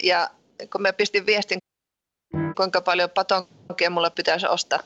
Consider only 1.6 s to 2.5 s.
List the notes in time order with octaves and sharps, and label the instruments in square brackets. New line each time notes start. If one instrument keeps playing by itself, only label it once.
[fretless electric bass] G2 D#3 [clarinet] E4